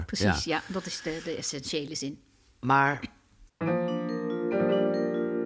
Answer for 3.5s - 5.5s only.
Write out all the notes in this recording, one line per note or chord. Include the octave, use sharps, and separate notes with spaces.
E3
F3 A#3
D4
A#4
F4
G3 A#3
F3
G3 D4
A#4
F4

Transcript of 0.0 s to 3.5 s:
Precies, Ja. ja. dat is de, de essentiële zin. Maar